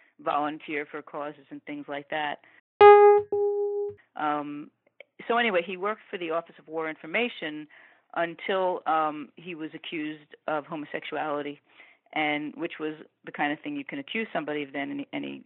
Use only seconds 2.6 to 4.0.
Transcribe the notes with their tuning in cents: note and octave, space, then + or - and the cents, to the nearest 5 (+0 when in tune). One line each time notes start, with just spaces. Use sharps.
G#4 -15
G#4 -30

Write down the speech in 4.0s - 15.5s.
Um, so anyway, he worked for the Office of War Information until um, he was accused of homosexuality, and which was the kind of thing you can accuse somebody of then any any,